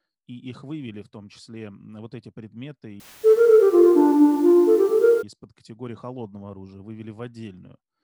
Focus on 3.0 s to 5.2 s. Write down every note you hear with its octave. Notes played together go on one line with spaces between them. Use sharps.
A4
A#4
A4
G4
F4
D4
D4
F4
A4
G4
A4
A#4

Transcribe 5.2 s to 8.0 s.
из-под категории холодного оружия, вывели в отдельную.